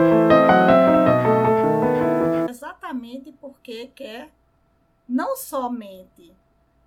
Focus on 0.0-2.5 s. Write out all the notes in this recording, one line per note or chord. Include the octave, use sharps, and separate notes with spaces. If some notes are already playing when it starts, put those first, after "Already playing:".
Already playing: E3 E4 C5
A3
C4 D#5
F#3 F#5
C4 E5
D#4
E5
B2 D#5
A3 A4
A3 A4
D#3
B3
E4
E3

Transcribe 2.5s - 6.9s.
exatamente porque quer não somente